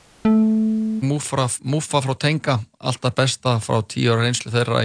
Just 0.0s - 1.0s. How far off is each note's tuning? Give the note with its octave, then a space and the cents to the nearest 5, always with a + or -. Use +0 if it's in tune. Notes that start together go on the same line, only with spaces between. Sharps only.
A3 -10